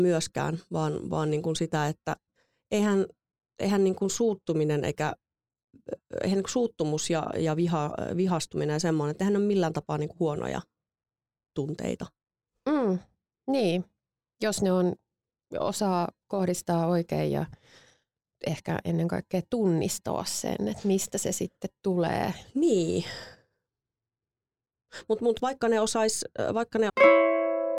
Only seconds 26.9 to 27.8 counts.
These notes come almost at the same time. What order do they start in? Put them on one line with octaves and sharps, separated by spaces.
C5 C#5 E4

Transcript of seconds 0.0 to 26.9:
myöskään, vaan, vaan niin kuin sitä, että eihän, eihän niin kuin suuttuminen eikä eihän niin suuttumus ja, ja viha, vihastuminen ja semmoinen, että eihän ole millään tapaa niin kuin huonoja tunteita. Mm, niin, jos ne on, osaa kohdistaa oikein ja ehkä ennen kaikkea tunnistaa sen, että mistä se sitten tulee. Niin, Mutta mut vaikka ne osais, vaikka ne